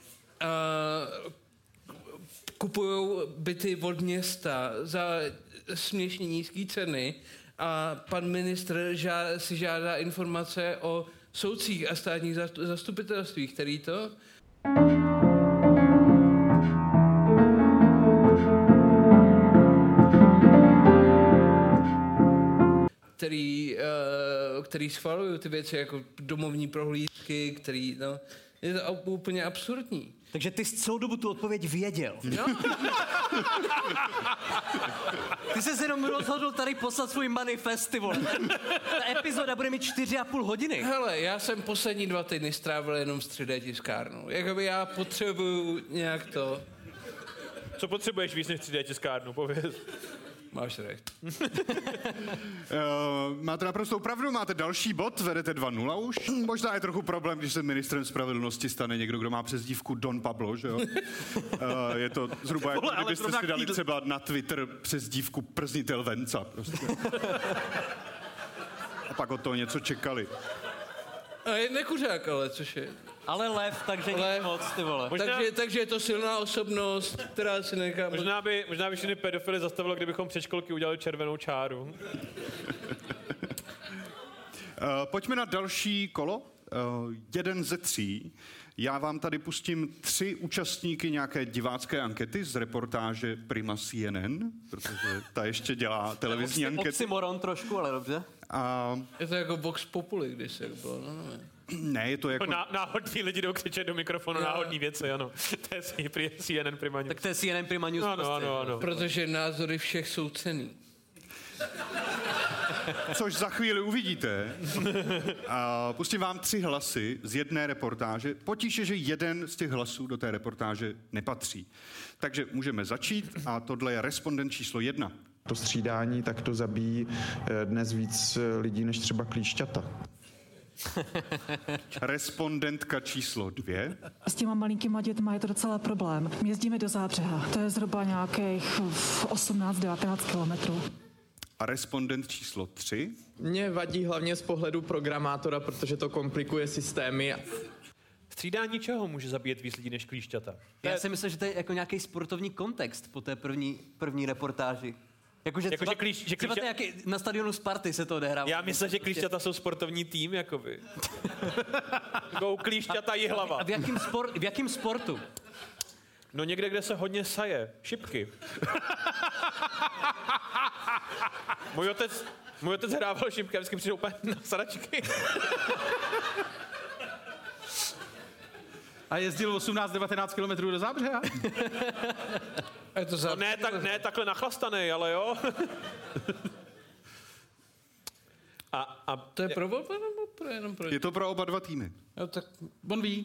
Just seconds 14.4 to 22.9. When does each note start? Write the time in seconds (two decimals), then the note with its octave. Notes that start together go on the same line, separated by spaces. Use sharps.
14.65 C#4
14.76 E2 D4
15.20 C#3 F3
15.63 E2 D4
15.77 C#4
15.91 D4
16.07 C#3 F3
16.50 E2
16.94 E3
17.26 A3
17.37 E2 A#3
17.59 C#4
17.81 E3 A#3
18.02 A3
18.24 F2 A3
18.46 A3
18.67 C#3 F3 A#3
18.90 A3
19.02 A3
19.11 F2 G3
19.54 C#3 F3
19.98 F2 F3
20.13 F3
20.21 G3
20.41 C#3 F3 A#3
20.53 D4
20.63 C#4
20.85 F2 G4
21.29 C#3 F3
21.72 F2
22.16 C#3 F3
22.59 F2 F4